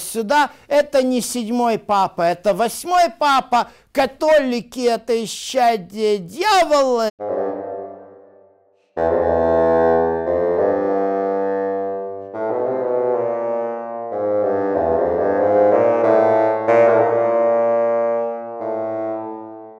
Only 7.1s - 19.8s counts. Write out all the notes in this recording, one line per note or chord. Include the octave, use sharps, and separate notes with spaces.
G#2
F#2
G2
E2
F2
E2
F2
G2
A2
B2
C3
B2
A#2
G#2
G2
E2
F2
G2
G#2
A#2
A2
A#2
A2
A#2
A2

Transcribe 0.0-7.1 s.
сюда. Это не седьмой папа, это восьмой папа. Католики это исчадие дьявола,